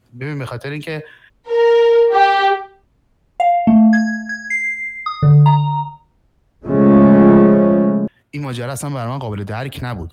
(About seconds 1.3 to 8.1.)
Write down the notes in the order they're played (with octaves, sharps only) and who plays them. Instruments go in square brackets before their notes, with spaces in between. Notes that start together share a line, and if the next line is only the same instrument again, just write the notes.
[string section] A#4
G4
[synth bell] F5
A3
G#6
G#6
C7
D#6
D3
A#5
[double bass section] C#3 F3 G#3 A3